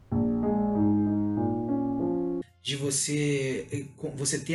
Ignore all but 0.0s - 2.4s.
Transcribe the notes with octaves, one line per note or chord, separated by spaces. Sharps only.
A#1
G#3
G#2
D#4
A#2
C#4
F3